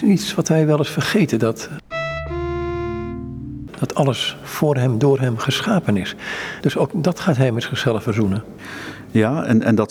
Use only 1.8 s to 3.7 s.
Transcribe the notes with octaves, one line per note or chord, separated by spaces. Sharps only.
D3 E5
D2
C3 F4
A3
A2
A3
C4
C3
D4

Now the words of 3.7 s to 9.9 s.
dat alles voor hem, door hem geschapen is. Dus ook dat gaat hij met zichzelf verzoenen. Ja, en, en dat